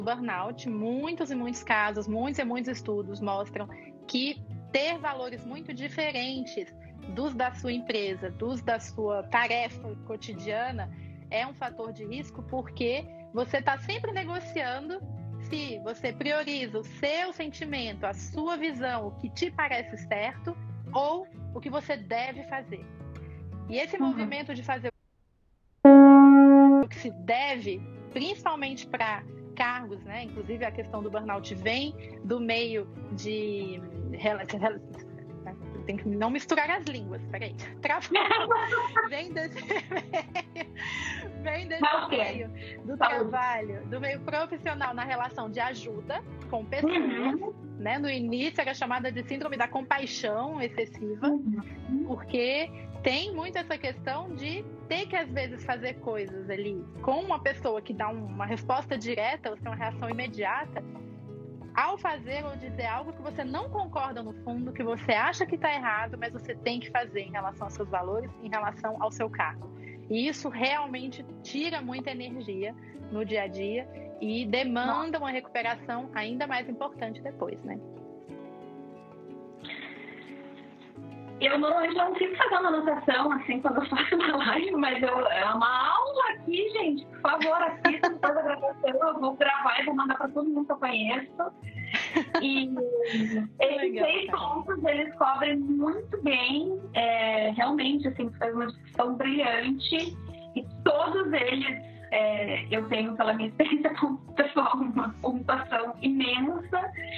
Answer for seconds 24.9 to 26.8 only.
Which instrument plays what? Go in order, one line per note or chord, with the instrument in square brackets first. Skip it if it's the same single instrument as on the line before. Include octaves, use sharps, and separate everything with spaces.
[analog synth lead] C#4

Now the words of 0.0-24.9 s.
burnout. Muitos e muitos casos, muitos e muitos estudos mostram que ter valores muito diferentes dos da sua empresa, dos da sua tarefa cotidiana, é um fator de risco porque você está sempre negociando se você prioriza o seu sentimento, a sua visão, o que te parece certo ou o que você deve fazer. E esse uhum. movimento de fazer